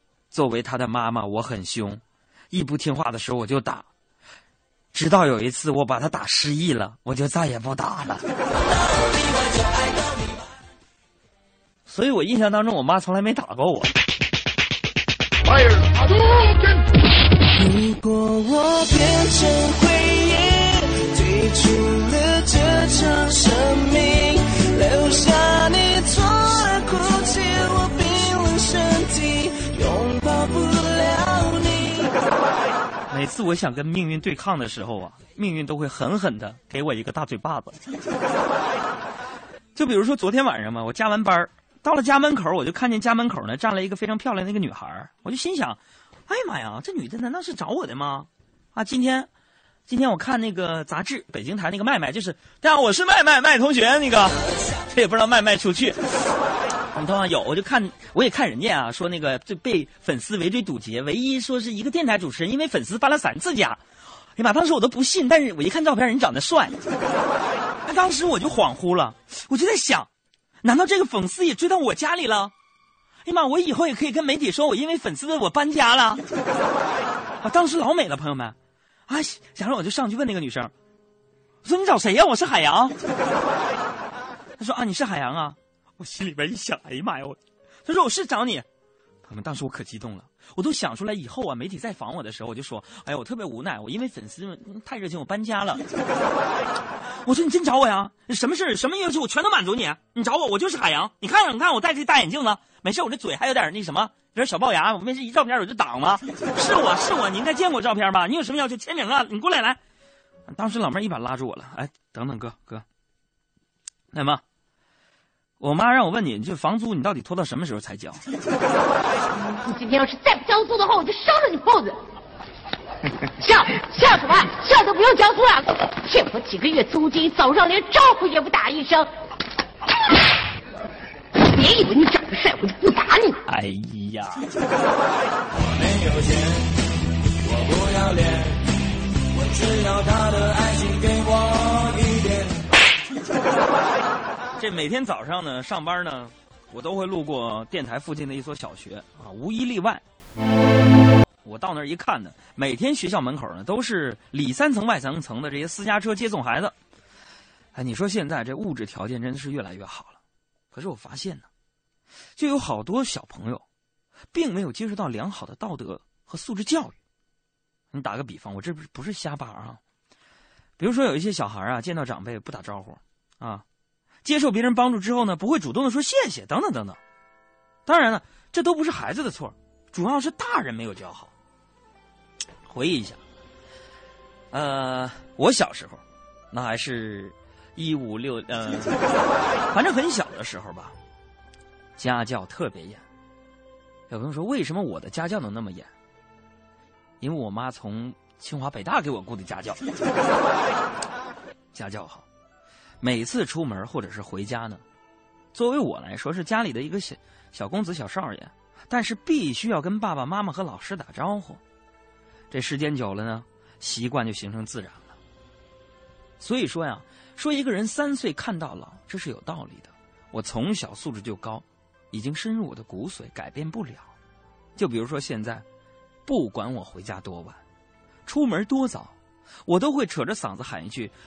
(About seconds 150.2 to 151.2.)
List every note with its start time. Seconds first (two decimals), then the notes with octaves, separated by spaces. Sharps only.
150.35 A2 A3 C4 A4